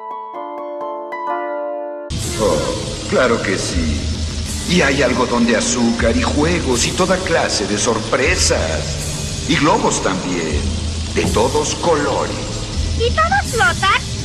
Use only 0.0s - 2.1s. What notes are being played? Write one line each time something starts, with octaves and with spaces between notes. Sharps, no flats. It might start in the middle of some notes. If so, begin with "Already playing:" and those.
Already playing: A3 B5
C#6
D4 F4 C6
C#6
A3 C6
B5
D4 F4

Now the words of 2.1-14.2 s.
Oh, claro que sí. Y hay algodón de azúcar y juegos y toda clase de sorpresas. Y globos también, de todos colores. ¿Y todos flotan?